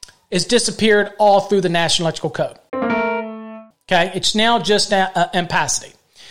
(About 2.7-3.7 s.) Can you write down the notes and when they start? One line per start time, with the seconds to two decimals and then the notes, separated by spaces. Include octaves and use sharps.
2.73 C4
2.82 A#3
2.90 A3 A#4